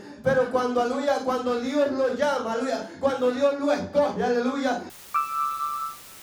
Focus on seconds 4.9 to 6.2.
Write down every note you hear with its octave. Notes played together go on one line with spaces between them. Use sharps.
D6 E6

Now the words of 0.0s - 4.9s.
pero cuando, aleluya, cuando Dios lo llama, aleluya, cuando Dios lo escoge, aleluya,